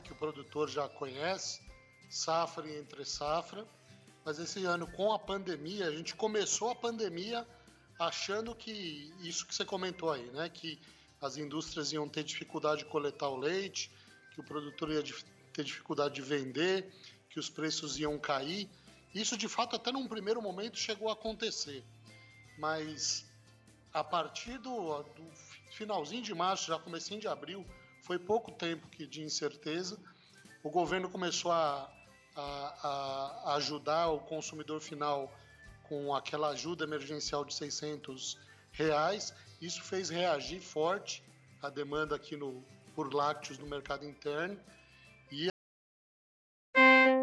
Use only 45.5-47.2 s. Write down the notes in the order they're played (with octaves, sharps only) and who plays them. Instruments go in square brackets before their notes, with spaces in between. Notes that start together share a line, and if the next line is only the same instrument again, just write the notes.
[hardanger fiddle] C4 [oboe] C5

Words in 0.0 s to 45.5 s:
que o produtor já conhece, safra e entre safra mas esse ano com a pandemia, a gente começou a pandemia achando que isso que você comentou aí, né, que as indústrias iam ter dificuldade de coletar o leite, que o produtor ia ter dificuldade de vender, que os preços iam cair. Isso de fato até num primeiro momento chegou a acontecer, mas a partir do, do finalzinho de março, já comecinho de abril, foi pouco tempo que de incerteza. O governo começou a a, a ajudar o consumidor final com aquela ajuda emergencial de 600 reais. Isso fez reagir forte a demanda aqui no, por lácteos no mercado interno e